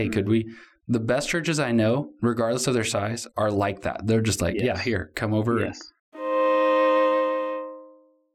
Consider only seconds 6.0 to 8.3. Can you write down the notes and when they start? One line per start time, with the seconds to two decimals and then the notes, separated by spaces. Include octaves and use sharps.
6.18 D#4 C5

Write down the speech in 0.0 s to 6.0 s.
hey, could we? The best churches I know, regardless of their size, are like that. They're just like, yes. yeah, here, come over. Yes.